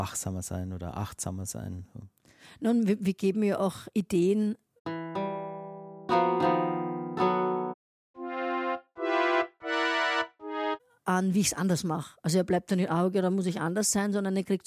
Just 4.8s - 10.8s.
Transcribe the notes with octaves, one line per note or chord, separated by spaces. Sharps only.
E3
G3
F3 A#3 B3 F#4
D#3 F3 B3
F#3 B3 F#4 A4
C4 F4
E4 F4 G4 B4 E5
E4 A#4 D5 E5 F#5
D#4 G#4